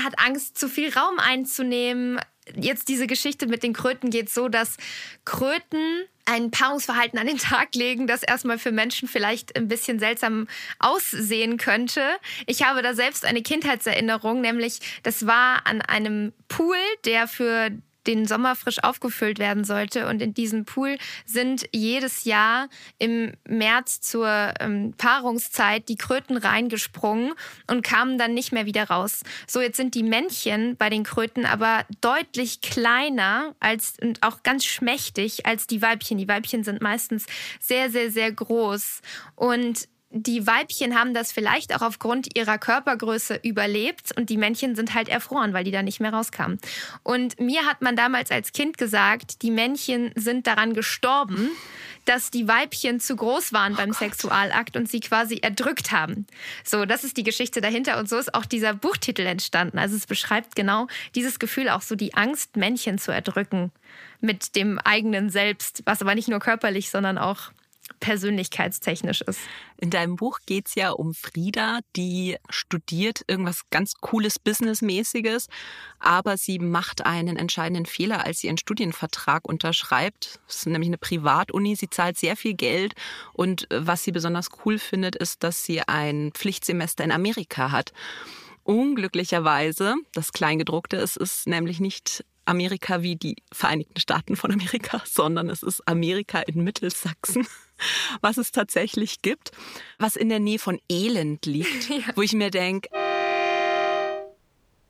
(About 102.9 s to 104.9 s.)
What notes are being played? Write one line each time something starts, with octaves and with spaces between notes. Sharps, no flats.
F4 G4 D#5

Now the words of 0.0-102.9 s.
hat Angst, zu viel Raum einzunehmen. Jetzt diese Geschichte mit den Kröten geht so, dass Kröten ein Paarungsverhalten an den Tag legen, das erstmal für Menschen vielleicht ein bisschen seltsam aussehen könnte. Ich habe da selbst eine Kindheitserinnerung, nämlich das war an einem Pool, der für den Sommer frisch aufgefüllt werden sollte. Und in diesem Pool sind jedes Jahr im März zur ähm, Paarungszeit die Kröten reingesprungen und kamen dann nicht mehr wieder raus. So, jetzt sind die Männchen bei den Kröten aber deutlich kleiner als und auch ganz schmächtig als die Weibchen. Die Weibchen sind meistens sehr, sehr, sehr groß. Und die Weibchen haben das vielleicht auch aufgrund ihrer Körpergröße überlebt und die Männchen sind halt erfroren, weil die da nicht mehr rauskamen. Und mir hat man damals als Kind gesagt, die Männchen sind daran gestorben, dass die Weibchen zu groß waren oh beim Gott. Sexualakt und sie quasi erdrückt haben. So, das ist die Geschichte dahinter und so ist auch dieser Buchtitel entstanden. Also es beschreibt genau dieses Gefühl, auch so die Angst, Männchen zu erdrücken mit dem eigenen Selbst, was aber nicht nur körperlich, sondern auch persönlichkeitstechnisch ist. In deinem Buch geht es ja um Frieda, die studiert irgendwas ganz Cooles, Businessmäßiges, aber sie macht einen entscheidenden Fehler, als sie ihren Studienvertrag unterschreibt. Das ist nämlich eine Privatuni, sie zahlt sehr viel Geld und äh, was sie besonders cool findet, ist, dass sie ein Pflichtsemester in Amerika hat. Unglücklicherweise, das Kleingedruckte, es ist nämlich nicht Amerika wie die Vereinigten Staaten von Amerika, sondern es ist Amerika in Mittelsachsen. was es tatsächlich gibt, was in der Nähe von Elend liegt, ja. wo ich mir denke,